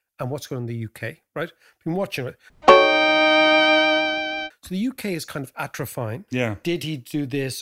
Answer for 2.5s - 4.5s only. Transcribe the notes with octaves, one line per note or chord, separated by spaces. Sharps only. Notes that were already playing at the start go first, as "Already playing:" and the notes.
D#4 F#4 A4 C#5 G5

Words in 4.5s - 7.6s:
So the UK is kind of atrophying. Yeah. Did he do this?